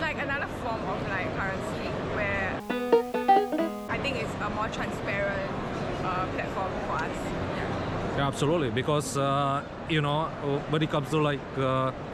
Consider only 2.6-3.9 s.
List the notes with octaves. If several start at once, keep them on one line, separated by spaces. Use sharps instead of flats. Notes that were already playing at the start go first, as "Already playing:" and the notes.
Already playing: G#3
B3 B4
A#4
B3 A4
G4
G#4
D#4
G#3 E4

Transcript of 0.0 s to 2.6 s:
like another form of like currency where